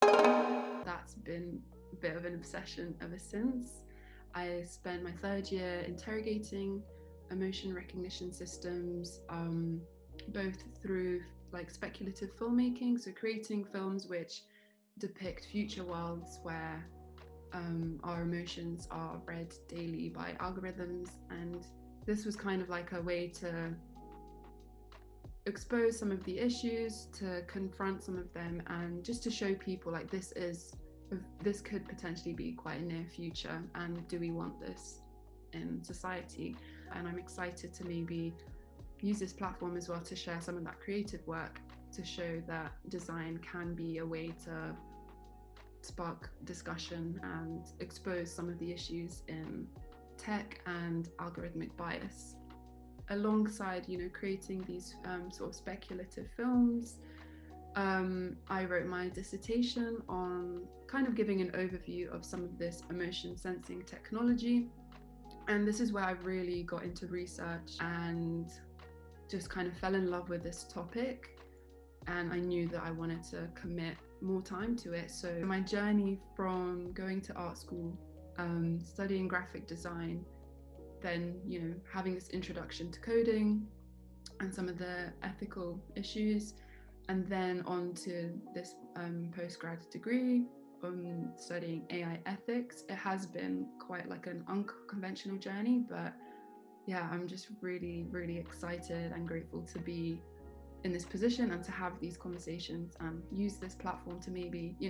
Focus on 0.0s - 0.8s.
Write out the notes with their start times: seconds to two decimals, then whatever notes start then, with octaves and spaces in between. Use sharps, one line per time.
0.02 G#4
0.08 D#5
0.13 A#4
0.19 D#4
0.24 B3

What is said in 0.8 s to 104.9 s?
that's been a bit of an obsession ever since. I spent my third year interrogating emotion recognition systems, um, both through like speculative filmmaking, so creating films which depict future worlds where um, our emotions are read daily by algorithms. And this was kind of like a way to expose some of the issues, to confront some of them, and just to show people like this is this could potentially be quite a near future. And do we want this in society? And I'm excited to maybe use this platform as well to share some of that creative work to show that design can be a way to spark discussion and expose some of the issues in tech and algorithmic bias. Alongside you know creating these um, sort of speculative films um, i wrote my dissertation on kind of giving an overview of some of this emotion sensing technology. And this is where i really got into research and just kind of fell in love with this topic and I knew that I wanted to commit more time to it. So my journey from going to art school, um, studying graphic design, then you know having this introduction to coding and some of the ethical issues, and then on to this um, postgrad degree on studying AI ethics. It has been quite like an unconventional journey, but yeah, I'm just really, really excited and grateful to be in this position and to have these conversations and use this platform to maybe, you